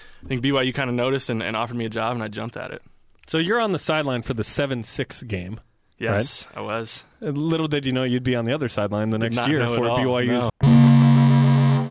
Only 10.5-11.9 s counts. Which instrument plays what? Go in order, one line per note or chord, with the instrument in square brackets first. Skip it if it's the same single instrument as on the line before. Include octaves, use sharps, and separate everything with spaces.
[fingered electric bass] C#3 A#3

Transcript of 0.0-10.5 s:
I think BYU kind of noticed and, and offered me a job, and I jumped at it. So you're on the sideline for the 7 6 game. Yes, I was. Little did you know you'd be on the other sideline the next year for BYU's